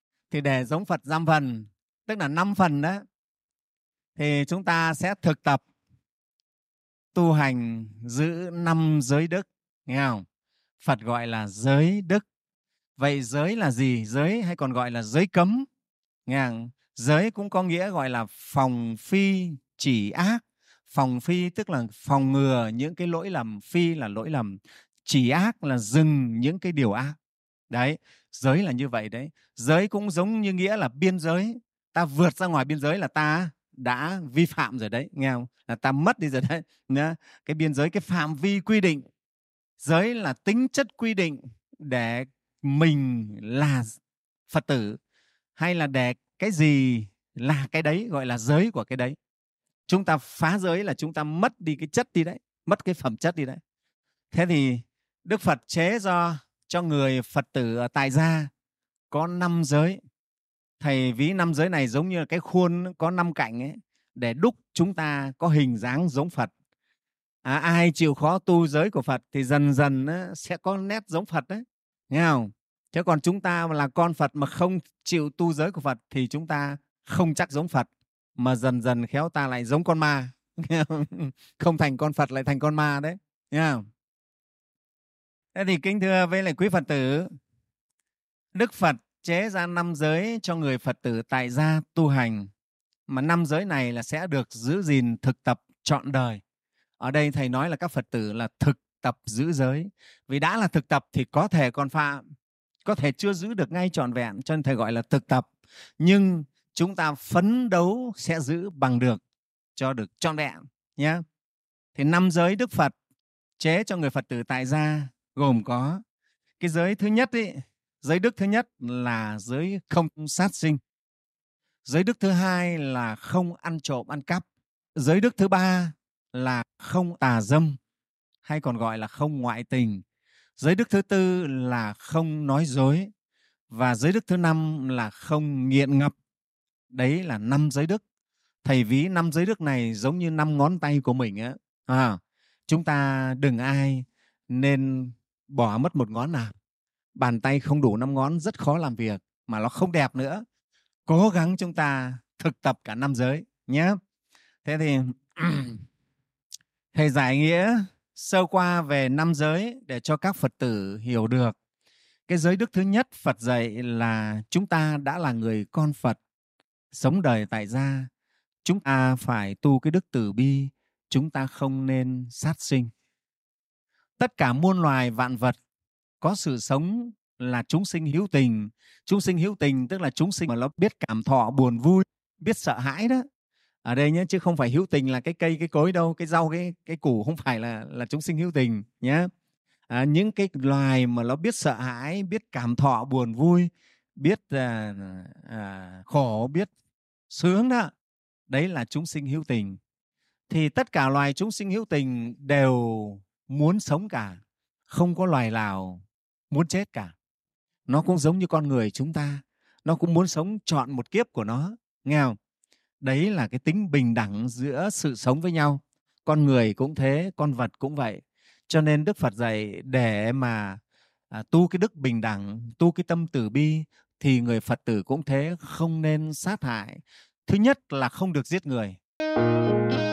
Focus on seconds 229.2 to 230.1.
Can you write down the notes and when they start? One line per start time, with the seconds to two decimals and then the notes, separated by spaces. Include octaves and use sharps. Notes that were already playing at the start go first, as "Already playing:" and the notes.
Already playing: D#4
229.36 A#2
229.67 G#3
229.91 C4
229.97 D#4